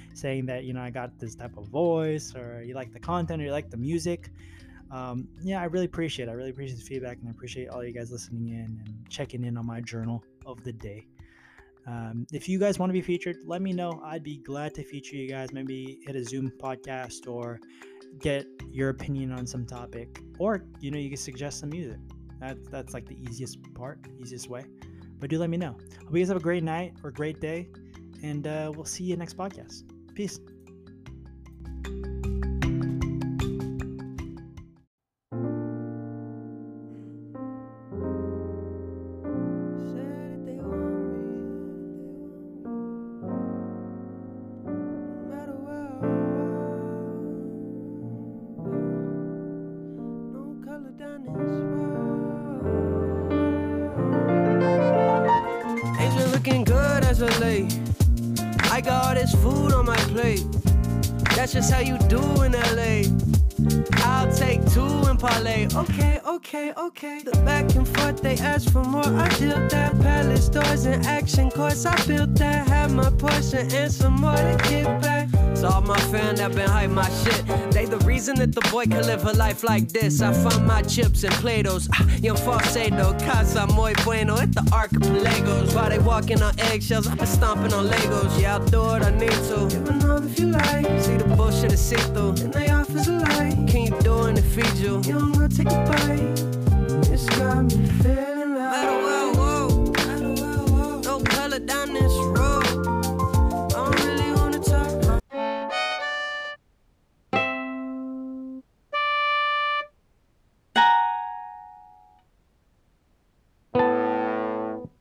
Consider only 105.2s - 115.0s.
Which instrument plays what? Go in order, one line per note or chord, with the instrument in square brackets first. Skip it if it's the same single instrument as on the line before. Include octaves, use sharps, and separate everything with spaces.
[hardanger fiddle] A3 C#4
D#5 F#5
D5
[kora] C4 E5
[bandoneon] D5
[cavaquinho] F#5 G#5 A#5
[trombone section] A2 [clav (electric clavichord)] B3 A5